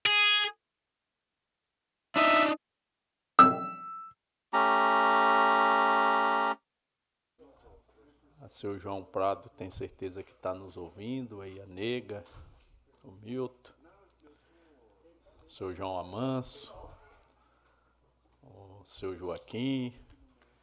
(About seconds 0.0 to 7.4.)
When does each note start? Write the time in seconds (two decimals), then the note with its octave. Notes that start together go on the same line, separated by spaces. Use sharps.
0.06 G#4
2.16 D4 D#4 D#5 E5
3.39 E6
4.53 A3 C#4 G4 A#5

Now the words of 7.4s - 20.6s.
a seu João Prado tem certeza que está nos ouvindo, aí a Nega, o Milton, o seu João Amanso, o seu Joaquim,